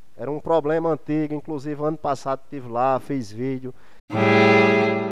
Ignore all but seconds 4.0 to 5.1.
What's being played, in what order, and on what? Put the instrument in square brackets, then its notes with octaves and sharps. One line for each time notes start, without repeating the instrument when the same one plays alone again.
[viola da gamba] A2 G3 G#4